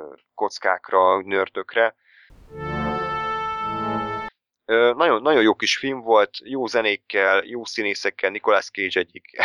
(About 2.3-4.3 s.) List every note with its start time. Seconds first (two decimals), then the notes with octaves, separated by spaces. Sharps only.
2.50 D2 D3 F3 A4
3.58 A2 E3 G#3